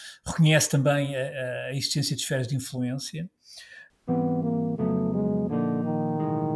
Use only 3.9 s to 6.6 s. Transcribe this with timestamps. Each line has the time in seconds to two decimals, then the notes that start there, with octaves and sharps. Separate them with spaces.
4.08 G#2 E3 G3 B3 C4
4.43 A#3
4.78 F2 C#3 F#3 A3 B3
5.14 G#3
5.49 A#2 D3 F3 A#3 D#4
5.84 D#3
6.20 B1 A2 E3 G#3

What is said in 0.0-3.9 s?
reconhece também a, a existência de esferas de influência